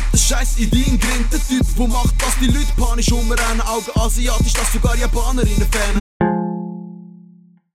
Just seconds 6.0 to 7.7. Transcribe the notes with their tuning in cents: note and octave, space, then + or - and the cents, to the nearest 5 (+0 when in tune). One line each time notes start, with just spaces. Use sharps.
F3 +0 G#3 +0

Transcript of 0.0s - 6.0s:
Bunter Scheiß Ideen, grinnt der Typ, wo macht, dass die Leute panisch umrennen. Augen asiatisch, dass sogar Japanerinnen fan.